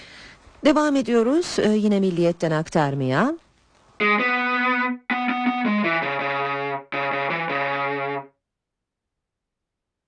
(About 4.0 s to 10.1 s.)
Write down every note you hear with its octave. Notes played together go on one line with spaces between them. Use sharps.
G#3
B3
B3
B3
B3
G#3
E3
C#3
C#3
C#3
C#3
E3
C#3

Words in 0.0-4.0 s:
Devam ediyoruz ee, yine Milliyet'ten aktarmaya.